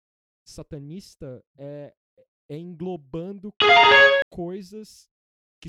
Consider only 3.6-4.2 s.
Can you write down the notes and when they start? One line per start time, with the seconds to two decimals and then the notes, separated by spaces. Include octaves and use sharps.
3.62 G#4
3.69 F5
3.76 A#5
3.84 G#4
3.91 C#5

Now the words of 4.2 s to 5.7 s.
coisas que